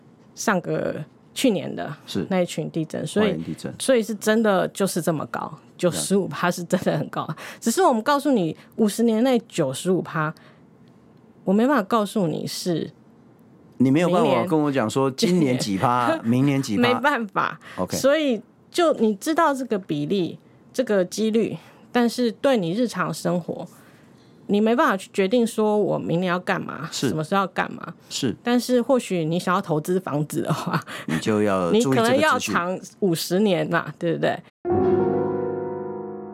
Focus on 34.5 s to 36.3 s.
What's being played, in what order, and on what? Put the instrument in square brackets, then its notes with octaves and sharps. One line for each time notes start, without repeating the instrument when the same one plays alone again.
[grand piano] F4
[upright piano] G#2 D#3 G3 C4 [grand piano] F#4
[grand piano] F4
A#4
B4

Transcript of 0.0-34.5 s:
上个。去年的是那一群地震，所以所以是真的就是这么高，九十五趴是真的很高。只是我们告诉你，五十年内九十五趴，我没办法告诉你是，你没有办法跟我讲说今年几趴， 明年几趴，没办法。OK，所以就你知道这个比例，这个几率，但是对你日常生活。你没办法去决定说，我明年要干嘛，什么时候要干嘛？是，但是或许你想要投资房子的话， 你就要 你可能要长五十年嘛，对不对？